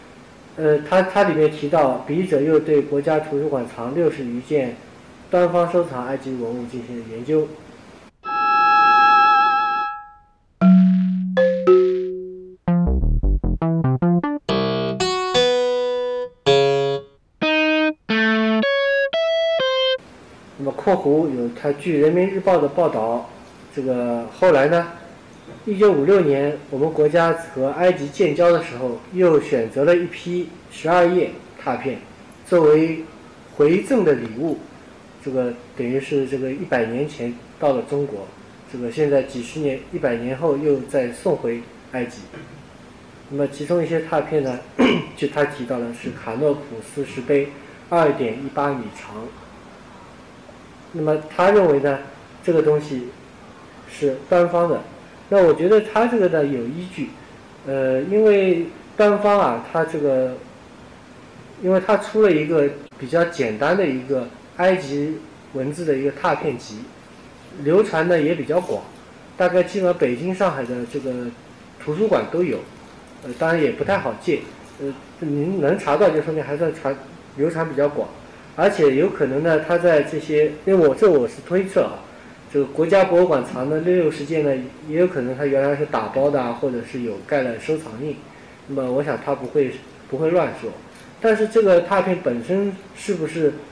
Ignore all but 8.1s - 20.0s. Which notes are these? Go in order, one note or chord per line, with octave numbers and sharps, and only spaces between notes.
G#5 E6
F#3
C5
F#4
F3
C2
D#1
G1
F1
E3
C3
F3
D4
C2
F#4
B3
C#3
D#4
A3
C#5
E5
C5